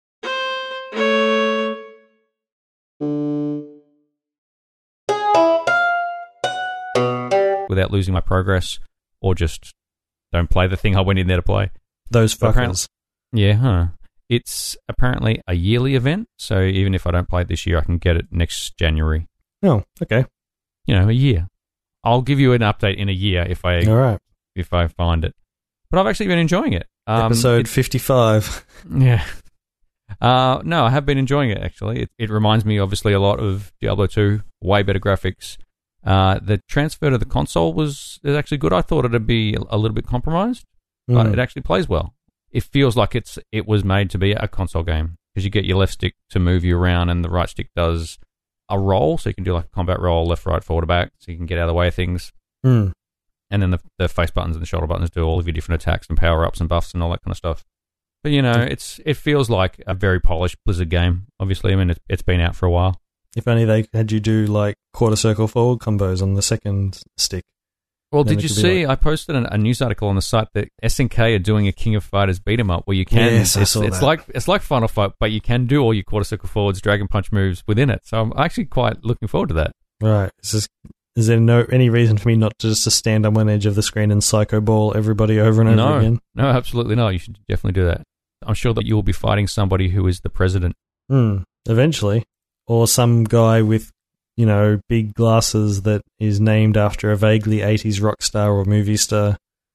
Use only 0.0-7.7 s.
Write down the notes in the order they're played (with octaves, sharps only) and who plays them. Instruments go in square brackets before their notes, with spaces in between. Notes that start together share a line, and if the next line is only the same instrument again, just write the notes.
[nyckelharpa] C5
A3 C#5
[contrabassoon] D3
[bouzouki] G#4
E4
F5
F#5
B2
G3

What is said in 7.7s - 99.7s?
without losing my progress, or just don't play the thing I went in there to play. Those fuckers. Yeah, huh. It's apparently a yearly event, so even if I don't play it this year, I can get it next January. Oh, okay. You know, a year. I'll give you an update in a year if I All right. if I find it. But I've actually been enjoying it. Um, Episode it- fifty-five. yeah. Uh, no, I have been enjoying it actually. It, it reminds me obviously a lot of Diablo 2, way better graphics. Uh, the transfer to the console was is actually good. I thought it'd be a little bit compromised, but Hmm. it actually plays well. It feels like it's it was made to be a console game because you get your left stick to move you around and the right stick does a roll, so you can do like a combat roll, left, right, forward, back, so you can get out of the way of things. Hmm. And then the, the face buttons and the shoulder buttons do all of your different attacks and power ups and buffs and all that kind of stuff. But you know, it's it feels like a very polished Blizzard game. Obviously, I mean it's, it's been out for a while. If only they had you do like quarter circle forward combos on the second stick. Well, did you see? I posted an, a news article on the site that SNK are doing a King of Fighters beat 'em up where you can. Yes, I it's, saw it's that. like it's like Final Fight, but you can do all your quarter circle forwards, dragon punch moves within it. So I'm actually quite looking forward to that. Right. Is there no any reason for me not to just to stand on one edge of the screen and psycho ball everybody over and over no, again? no, absolutely not. You should definitely do that. I'm sure that you will be fighting somebody who is the president. Hmm. Eventually, or some guy with you know big glasses that is named after a vaguely 80s rock star or movie star.